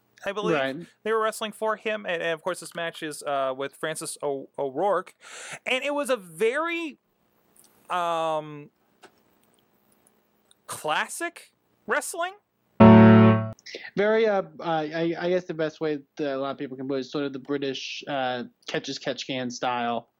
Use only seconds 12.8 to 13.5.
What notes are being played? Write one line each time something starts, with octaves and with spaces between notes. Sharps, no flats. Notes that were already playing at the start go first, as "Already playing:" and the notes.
Already playing: A2 F#3 A3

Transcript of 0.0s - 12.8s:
I believe Right. they were wrestling for him, and, and of course, this match is uh, with Francis o- O'Rourke, and it was a very um, classic wrestling.